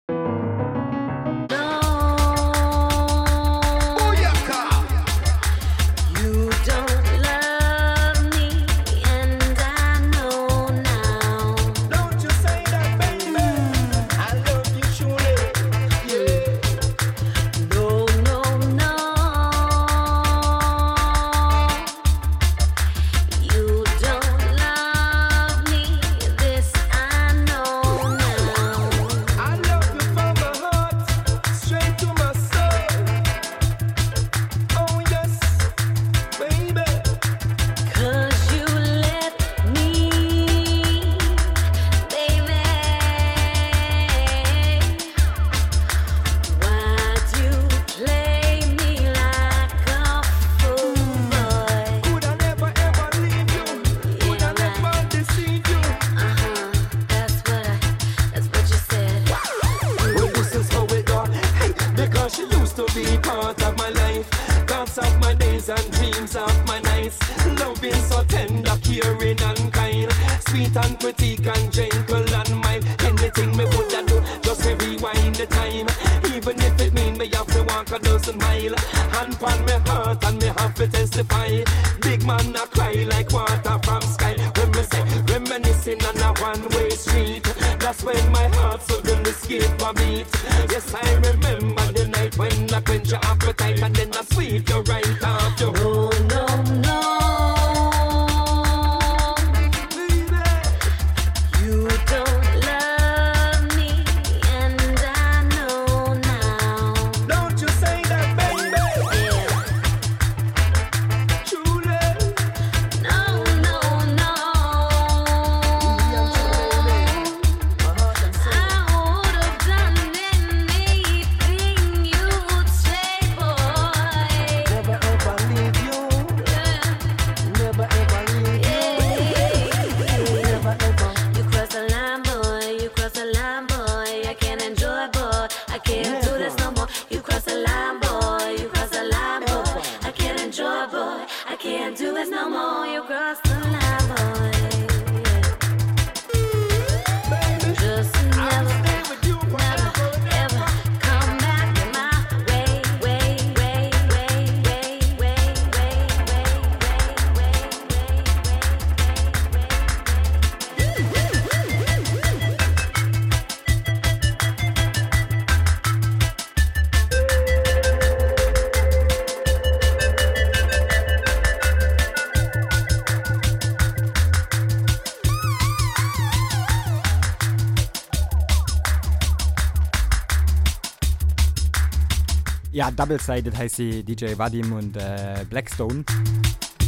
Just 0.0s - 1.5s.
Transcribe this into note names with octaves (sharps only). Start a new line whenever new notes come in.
E3 B3
G#1 A#3
G#2 A#3
C#2 B3
B2 C#4
B2 C#4
C#2 C#4
B2 D#4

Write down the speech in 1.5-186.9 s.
No. and dreams of my nights. Loving so tender, caring and kind. Sweet and pretty and gentle and mild. Anything me woulda do, just rewind the time. Even if it mean me have to walk a dozen mile. Hand pon me heart and me have to testify. Big man I cry like water from sky. When me say reminiscing on a one-way street. That's when my heart suddenly skipped a beat. Yes, I remember the night when I quench your appetite and then I sweet your right arm. Double-Sided heißt sie DJ Vadim und äh, Blackstone.